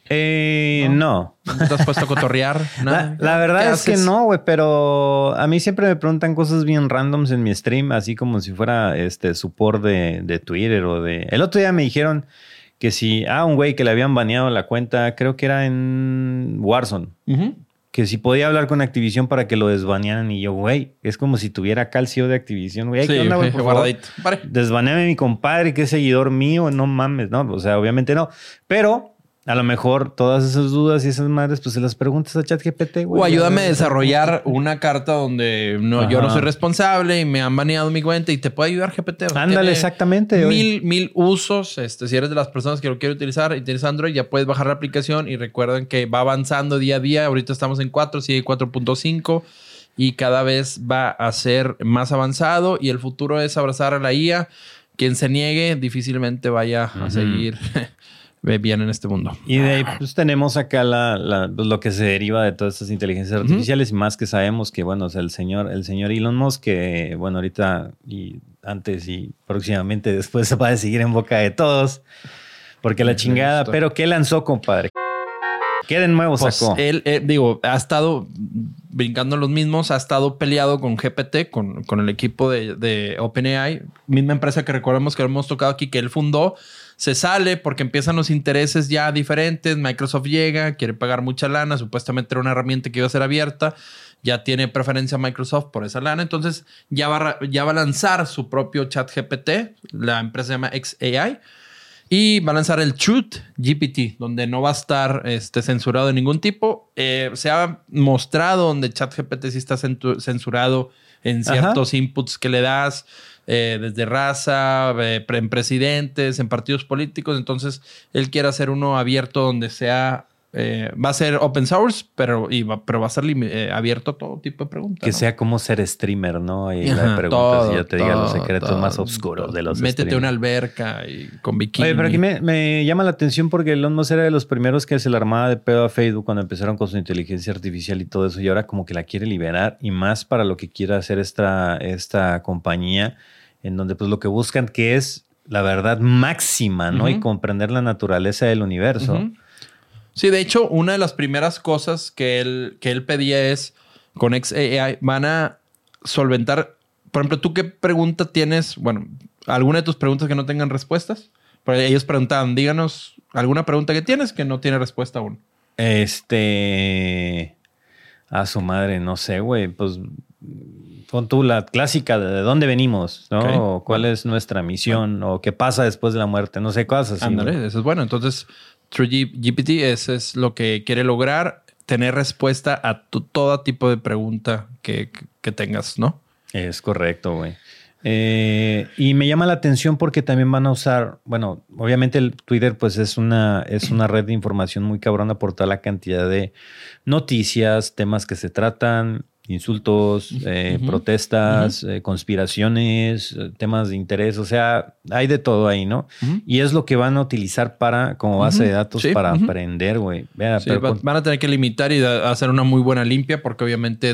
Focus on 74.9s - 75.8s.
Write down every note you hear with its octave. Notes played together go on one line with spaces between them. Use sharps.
F#4 C5
A#4
F#4 A#4 G5 G#5 A#5 C#6
A4 A#4 C5 A#5 B5 D6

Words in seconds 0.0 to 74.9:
Eh, no. ¿No te has puesto a cotorrear? La, Nada. la verdad ¿Qué es que no, güey, pero a mí siempre me preguntan cosas bien randoms en mi stream, así como si fuera este support de, de Twitter o de. El otro día me dijeron que si, ah, un güey que le habían baneado la cuenta, creo que era en Warzone, que si podía hablar con Activision para que lo desbanearan y yo, güey, es como si tuviera calcio de Activision, güey. Sí, ¿Qué onda, güey? Por guardadito. Desbaneame a mi compadre que es seguidor mío, no mames, no, o sea, obviamente no. Pero a lo mejor todas esas dudas y esas madres, pues se las preguntas a ChatGPT, güey. O ayúdame a desarrollar una carta donde no, yo no soy responsable y me han baneado mi cuenta y te puede ayudar GPT. O sea, Ándale, exactamente, oye. Mil, mil usos. Este, si eres de las personas que lo quiere utilizar y tienes Android, ya puedes bajar la aplicación y recuerden que va avanzando día a día. Ahorita estamos en 4, sigue 4.5 y cada vez va a ser más avanzado y el futuro es abrazar a la IA. Quien se niegue difícilmente vaya a seguir bien en este mundo. Y de ahí pues tenemos acá la, la- pues, lo que se deriva de todas estas inteligencias artificiales y más que sabemos que, bueno, o sea, el señor, el señor Elon Musk, que, bueno, ahorita y antes y próximamente después se va a seguir en boca de todos. Porque la chingada, pero ¿qué lanzó, compadre?